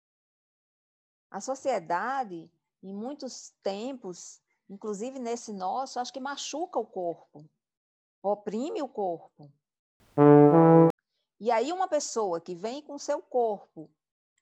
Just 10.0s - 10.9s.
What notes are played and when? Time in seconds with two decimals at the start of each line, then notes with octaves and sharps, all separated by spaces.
10.18 D3
10.52 E3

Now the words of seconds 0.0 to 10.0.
A sociedade, em muitos tempos, inclusive nesse nosso, acho que machuca o corpo, oprime o corpo.